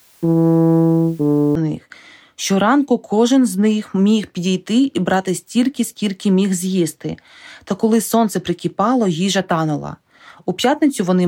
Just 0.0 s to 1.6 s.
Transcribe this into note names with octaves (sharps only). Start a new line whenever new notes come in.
E3
D3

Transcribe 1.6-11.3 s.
них. Щоранку кожен з них міг підійти і брати стільки, скільки міг з'їсти. Та коли сонце прикипало, їжа танула. У п'ятницю вони